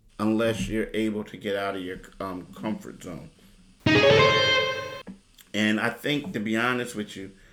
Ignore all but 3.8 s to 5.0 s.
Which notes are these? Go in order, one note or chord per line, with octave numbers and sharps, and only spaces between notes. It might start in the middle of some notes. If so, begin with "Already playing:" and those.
D#4
G#4
C#5
A4
C5